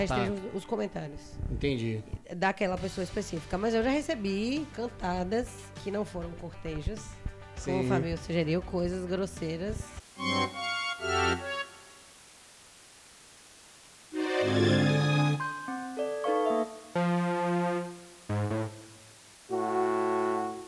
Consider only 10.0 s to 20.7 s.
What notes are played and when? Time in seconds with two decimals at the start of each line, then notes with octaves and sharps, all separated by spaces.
10.18 G2 F#3 C4 C6 C#6
10.55 F5 C#6
11.00 F2 F#4 G4 A4 E5 F6
11.40 C#5
14.10 D#4 F#4 C5 D5
14.40 G#2 D3 C4 F4 G#6 A6
14.74 D3 G#5 D#6
15.40 C6 G6
15.68 C4
15.97 A4 D5
16.24 D#4 A4 B4 F5 C#6
16.46 A#3 E5
16.95 F3
18.29 G#2
18.50 A2
19.51 A2 F#4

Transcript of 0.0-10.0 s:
restringe os- os comentários. Entendi. daquela pessoa específica. Mas eu já recebi cantadas que não foram cortejos, como Sim. o Fabio sugeriu, coisas grosseiras